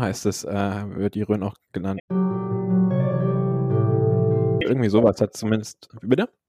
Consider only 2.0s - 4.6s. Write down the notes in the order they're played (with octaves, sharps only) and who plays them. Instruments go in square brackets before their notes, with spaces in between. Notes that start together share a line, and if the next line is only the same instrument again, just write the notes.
[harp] F#3 G4
A#2 G4
A#2
F#3
C3 C#5
D5
E3 C#5
G4
G3
E3
A2 G4
A2
F3
C4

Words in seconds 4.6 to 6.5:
Ja. Irgendwie sowas hat zumindest. Bitte?